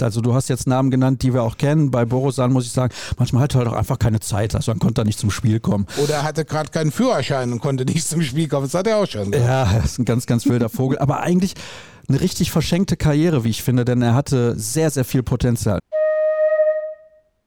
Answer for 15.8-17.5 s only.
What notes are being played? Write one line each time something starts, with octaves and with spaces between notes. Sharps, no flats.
D#5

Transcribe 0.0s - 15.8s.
Also du hast jetzt Namen genannt, die wir auch kennen. Bei Borosan muss ich sagen, manchmal hatte er doch einfach keine Zeit. Also dann konnte er nicht zum Spiel kommen. Oder er hatte gerade keinen Führerschein und konnte nicht zum Spiel kommen. Das hat er auch schon. Ja, das ist ein ganz, ganz wilder Vogel. Aber eigentlich eine richtig verschenkte Karriere, wie ich finde, denn er hatte sehr, sehr viel Potenzial.